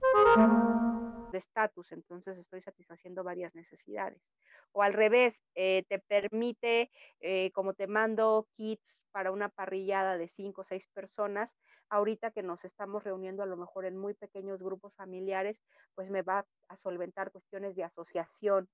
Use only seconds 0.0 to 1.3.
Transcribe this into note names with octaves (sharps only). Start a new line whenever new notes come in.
C5
G#4
A#4
A3
A#3